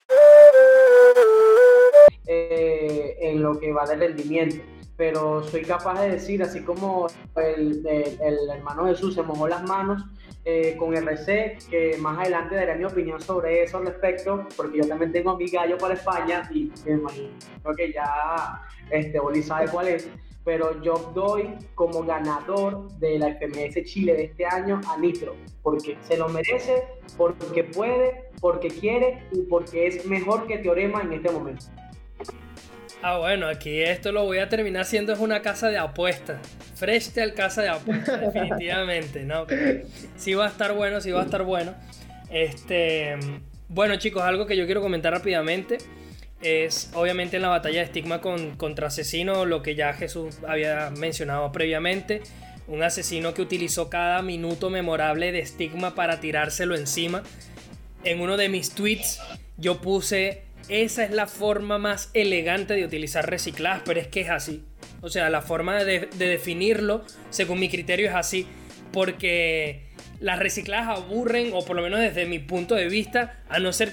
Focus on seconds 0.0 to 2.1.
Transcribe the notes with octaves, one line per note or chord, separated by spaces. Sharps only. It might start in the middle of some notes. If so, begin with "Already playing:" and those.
C5
D5
C5
B4
B4
A4
B4
D5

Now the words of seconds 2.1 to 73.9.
eh, en lo que va de rendimiento pero soy capaz de decir, así como el, hermano Jesús se mojó las manos eh, con RC, que más adelante daré mi opinión sobre eso al respecto, porque yo también tengo mi gallo para España y me imagino que ya este, Oli sabe cuál es, pero yo doy como ganador de la FMS Chile de este año a Nitro, porque se lo merece, porque puede, porque quiere y porque es mejor que Teorema en este momento. Ah, bueno, aquí esto lo voy a terminar siendo es una casa de apuestas. Fresh al casa de apuestas, definitivamente, ¿no? sí va a estar bueno, sí va a estar bueno. Este, bueno, chicos, algo que yo quiero comentar rápidamente es obviamente en la batalla de estigma con, contra asesino, lo que ya Jesús había mencionado previamente. Un asesino que utilizó cada minuto memorable de estigma para tirárselo encima. En uno de mis tweets yo puse esa es la forma más elegante de utilizar reciclaje, pero es que es así. O sea, la forma de, definirlo, según mi criterio, es así. Porque las recicladas aburren, o por lo menos desde mi punto de vista, a no ser